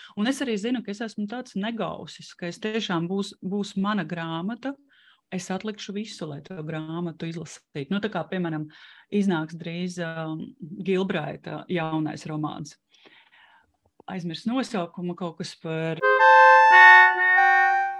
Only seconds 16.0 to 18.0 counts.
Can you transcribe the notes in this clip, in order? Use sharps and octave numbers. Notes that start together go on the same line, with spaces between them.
G#4 C5
C5 A5
F#4
F#4
G5